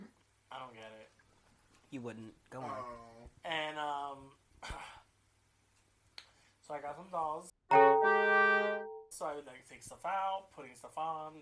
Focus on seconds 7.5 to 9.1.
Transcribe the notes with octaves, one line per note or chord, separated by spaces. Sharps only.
C#3 F#4 A4 G5 A#5
G#3 G4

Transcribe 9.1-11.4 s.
So I would like take stuff out, putting stuff on.